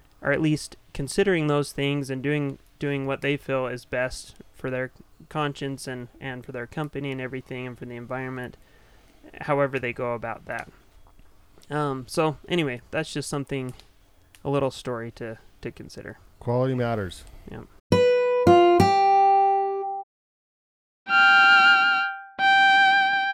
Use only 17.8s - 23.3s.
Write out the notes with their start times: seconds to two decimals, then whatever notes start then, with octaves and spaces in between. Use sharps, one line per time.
17.92 B4
18.47 F4
18.80 G4
21.10 G5 F6
22.41 G5